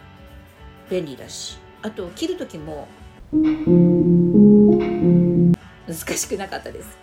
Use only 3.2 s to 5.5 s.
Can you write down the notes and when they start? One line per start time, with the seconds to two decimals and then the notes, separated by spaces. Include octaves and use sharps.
3.33 D#4
3.67 F3
4.00 F3
4.34 G#3
4.68 F4
5.02 F3
5.36 F3